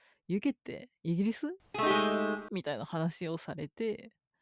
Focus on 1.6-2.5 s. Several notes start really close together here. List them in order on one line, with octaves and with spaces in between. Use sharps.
G#4 A3 D#4 G4 G#3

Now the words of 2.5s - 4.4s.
みたいな話をされて、